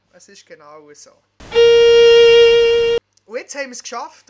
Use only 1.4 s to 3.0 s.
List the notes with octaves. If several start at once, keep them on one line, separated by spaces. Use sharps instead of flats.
A#4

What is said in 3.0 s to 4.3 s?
Und jetzt haben wir es geschafft.